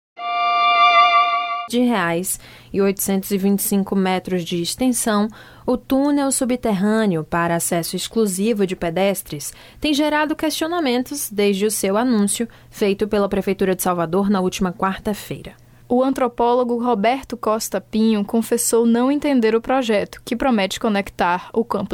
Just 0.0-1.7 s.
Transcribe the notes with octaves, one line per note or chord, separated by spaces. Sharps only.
F5 D6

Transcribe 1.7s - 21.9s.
de reais e 825 metros de extensão, o túnel subterrâneo para acesso exclusivo de pedestres tem gerado questionamentos desde o seu anúncio feito pela Prefeitura de Salvador na última quarta-feira. O antropólogo Roberto Costa Pinho confessou não entender o projeto, que promete conectar o Campo